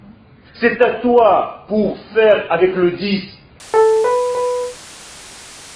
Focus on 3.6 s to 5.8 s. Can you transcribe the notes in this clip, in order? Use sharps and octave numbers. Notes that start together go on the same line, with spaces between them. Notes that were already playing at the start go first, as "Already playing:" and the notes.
A4
B4
B4